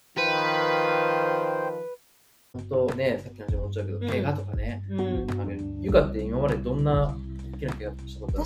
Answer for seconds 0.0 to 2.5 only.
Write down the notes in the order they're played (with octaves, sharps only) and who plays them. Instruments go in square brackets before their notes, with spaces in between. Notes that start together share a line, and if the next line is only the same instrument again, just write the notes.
[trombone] D#3 [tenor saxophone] F3 [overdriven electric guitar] B4 [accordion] C5 G5